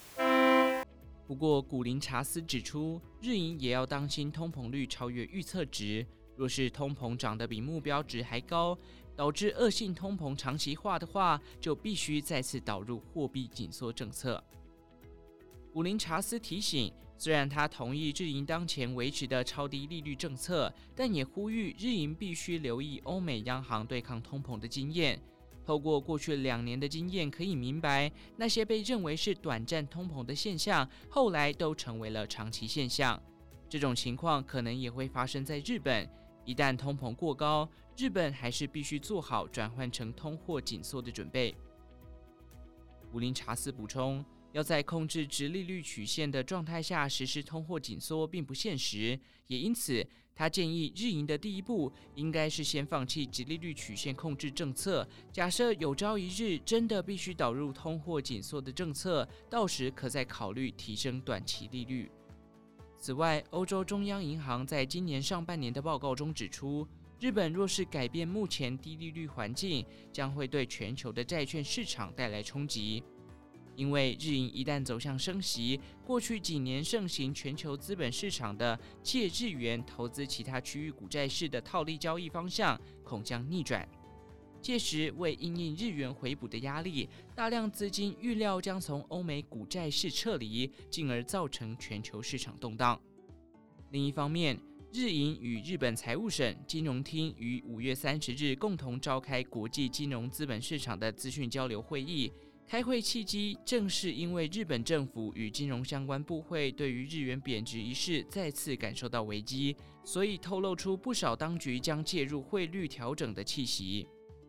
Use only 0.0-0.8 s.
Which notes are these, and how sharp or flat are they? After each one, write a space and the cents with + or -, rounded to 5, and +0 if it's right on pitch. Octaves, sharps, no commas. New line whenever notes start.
C4 +0 E4 +15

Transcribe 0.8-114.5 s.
不过，古林查斯指出，日银也要当心通膨率超越预测值。若是通膨涨得比目标值还高，导致恶性通膨长期化的话，就必须再次导入货币紧缩政策。古林查斯提醒，虽然他同意日银当前维持的超低利率政策，但也呼吁日银必须留意欧美央行对抗通膨的经验。透过过去两年的经验，可以明白那些被认为是短暂通膨的现象，后来都成为了长期现象。这种情况可能也会发生在日本。一旦通膨过高，日本还是必须做好转换成通货紧缩的准备。武林查斯补充。要在控制直利率曲线的状态下实施通货紧缩并不现实，也因此他建议日银的第一步应该是先放弃直利率曲线控制政策。假设有朝一日真的必须导入通货紧缩的政策，到时可再考虑提升短期利率。此外，欧洲中央银行在今年上半年的报告中指出，日本若是改变目前低利率环境，将会对全球的债券市场带来冲击。因为日银一旦走向升息，过去几年盛行全球资本市场的借日元投资其他区域股债市的套利交易方向，恐将逆转。届时为因应日元回补的压力，大量资金预料将从欧美股债市撤离，进而造成全球市场动荡。另一方面，日银与日本财务省金融厅于五月三十日共同召开国际金融资本市场的资讯交流会议。开会契机正是因为日本政府与金融相关部会对于日元贬值一事再次感受到危机，所以透露出不少当局将介入汇率调整的气息。